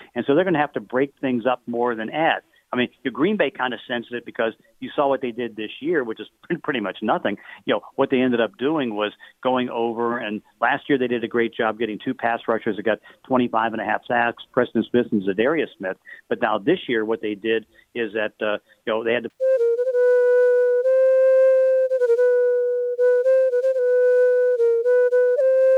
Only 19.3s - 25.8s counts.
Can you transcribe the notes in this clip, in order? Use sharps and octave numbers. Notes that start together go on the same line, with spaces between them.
C5
A#4
B4
C5
B4
C5
C5
B4
A#4
B4
B4
C5
B4
C5
C5
B4
A#4
B4
B4
D5
C5